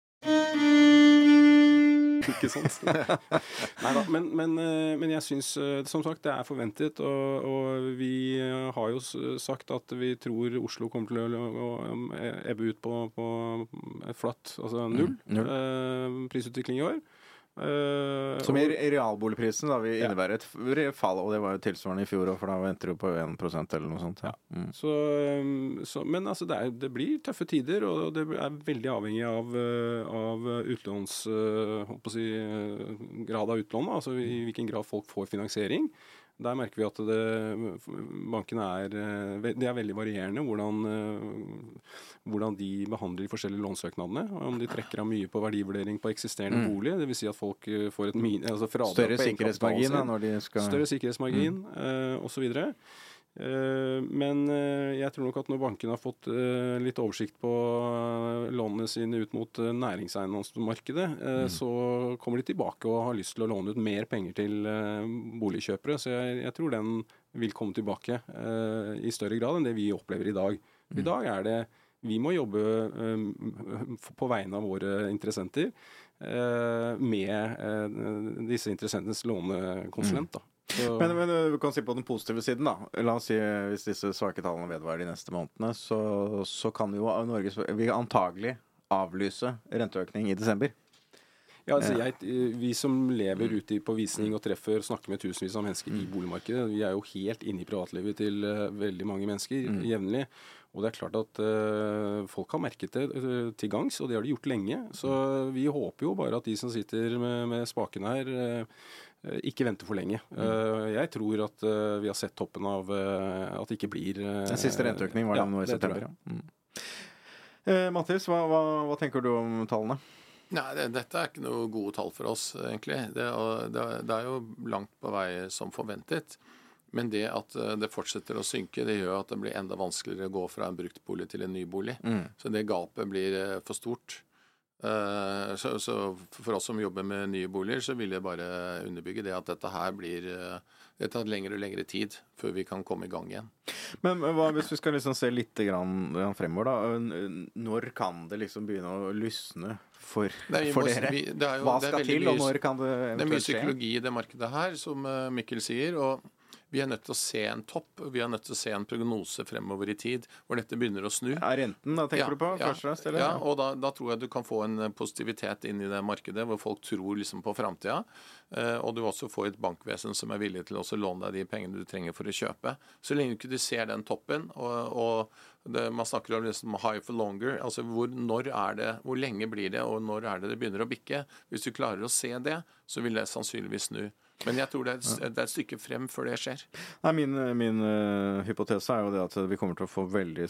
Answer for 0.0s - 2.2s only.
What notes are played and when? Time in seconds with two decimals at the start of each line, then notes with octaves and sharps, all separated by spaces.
0.24 D#4
0.57 D4
1.25 D4